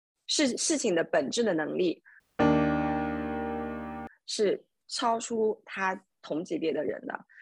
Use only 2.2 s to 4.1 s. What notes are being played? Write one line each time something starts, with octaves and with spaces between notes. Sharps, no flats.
D#2 D#3 A#3 D4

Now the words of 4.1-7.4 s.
是超出他同级别的人的。